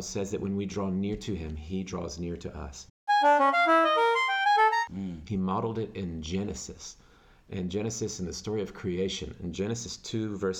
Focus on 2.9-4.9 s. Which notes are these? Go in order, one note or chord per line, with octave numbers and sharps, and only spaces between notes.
G#5
D4
C#4
F5
E4
D#5
A#4
C6
G5
G#5
A4
A#5